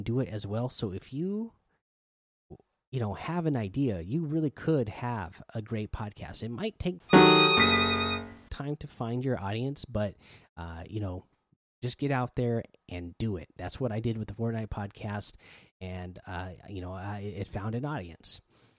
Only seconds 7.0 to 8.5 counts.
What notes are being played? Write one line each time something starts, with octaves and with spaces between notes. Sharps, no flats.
D#3 F#3 G4 A4 D#6
F#1 B6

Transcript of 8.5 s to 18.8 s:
time to find your audience but uh, you know just get out there and do it that's what i did with the fortnite podcast and uh, you know I, it found an audience